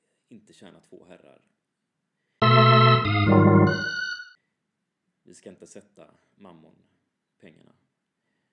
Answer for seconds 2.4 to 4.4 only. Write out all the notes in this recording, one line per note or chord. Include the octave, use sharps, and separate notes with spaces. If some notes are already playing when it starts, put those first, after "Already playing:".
B2 A3 A4 E5 C6 E6
G#2 F5 D#6
G#2 D#3 F#3 G3 F4
F#6